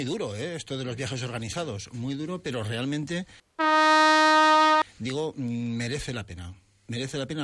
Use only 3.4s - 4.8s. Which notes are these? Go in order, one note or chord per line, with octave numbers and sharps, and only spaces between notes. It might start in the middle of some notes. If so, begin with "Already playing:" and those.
D#4